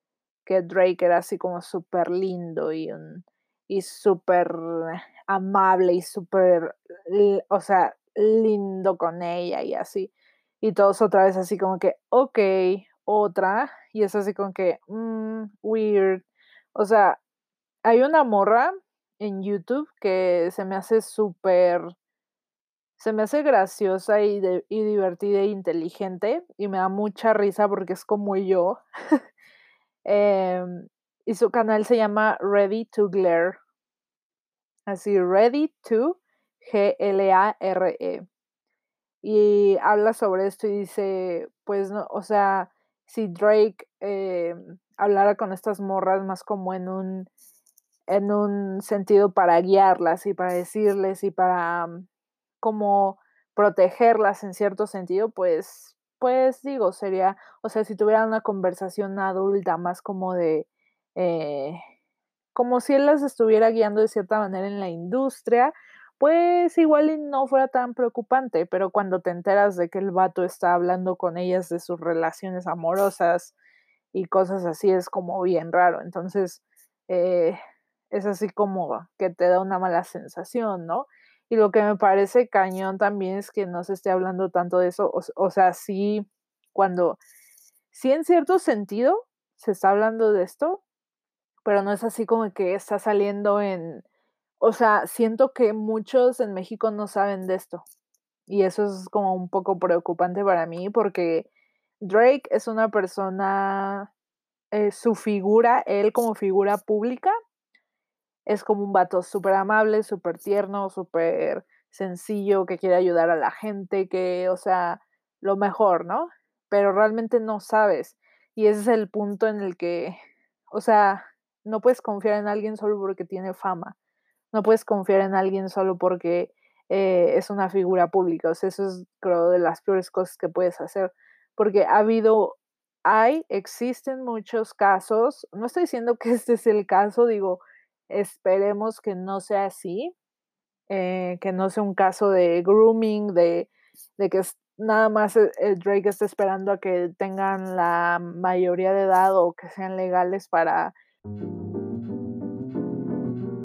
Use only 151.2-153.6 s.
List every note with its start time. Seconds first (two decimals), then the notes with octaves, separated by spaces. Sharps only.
151.24 G#2
151.40 F3 A#3 D4 G4
151.58 G#2
151.74 F3 A#3 D4 G4
151.91 A#2
152.08 G3 B3 D4
152.24 A#2
152.41 G3 B3 D4
152.57 C3
152.74 F3 G#3 B3 D4
152.91 C3
153.08 F3 G#3 B3 D4
153.24 B2
153.41 G3 A#3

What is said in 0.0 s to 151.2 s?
que Drake era así como súper lindo y, y súper amable y súper, o sea, lindo con ella y así. Y todos otra vez así como que, ok, otra. Y es así como que, mmm, weird. O sea, hay una morra en YouTube que se me hace súper, se me hace graciosa y, y, divertida e inteligente y me da mucha risa porque es como yo. Em, y su canal se llama Ready to Glare. Así, Ready to G-L-A-R-E y habla sobre esto y dice, pues no, o sea, si Drake eh, hablara con estas morras más como en un, en un sentido para guiarlas y para decirles y para mm, como protegerlas en cierto sentido, pues, pues digo, sería, o sea, si tuviera una conversación adulta más como de, eh, como si él las estuviera guiando de cierta manera en la industria, pues igual y no fuera tan preocupante, pero cuando te enteras de que el vato está hablando con ellas de sus relaciones amorosas y cosas así, es como bien raro. Entonces, eh, es así como que te da una mala sensación, ¿no? Y lo que me parece cañón también es que no se esté hablando tanto de eso, o, o sea, sí, cuando, sí en cierto sentido se está hablando de esto, pero no es así como que está saliendo en o sea, siento que muchos en México no saben de esto. Y eso es como un poco preocupante para mí porque Drake es una persona, eh, su figura, él como figura pública, es como un vato súper amable, súper tierno, súper sencillo, que quiere ayudar a la gente, que, o sea, lo mejor, ¿no? Pero realmente no sabes. Y ese es el punto en el que, o sea, no puedes confiar en alguien solo porque tiene fama. No puedes confiar en alguien solo porque eh, es una figura pública. O sea, eso es, creo, de las peores cosas que puedes hacer. Porque ha habido, hay, existen muchos casos. No estoy diciendo que este es el caso, digo, esperemos que no sea así. Eh, que no sea un caso de grooming, de, de que nada más eh, Drake está esperando a que tengan la mayoría de edad o que sean legales para